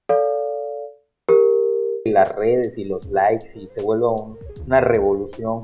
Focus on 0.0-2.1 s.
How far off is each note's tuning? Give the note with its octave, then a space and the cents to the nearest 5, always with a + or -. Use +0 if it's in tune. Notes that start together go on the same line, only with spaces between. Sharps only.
A4 +0 D5 -35 F5 +0
G4 +15 A#4 -5